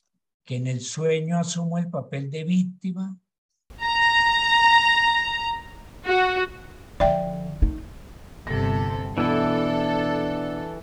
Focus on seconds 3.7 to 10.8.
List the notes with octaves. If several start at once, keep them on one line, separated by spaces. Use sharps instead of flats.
A#5
F#4
D3 F3 D5 E5 G5
A3 D#4
G1 C3 A4 A#6
B2 E3 D4 E4 A4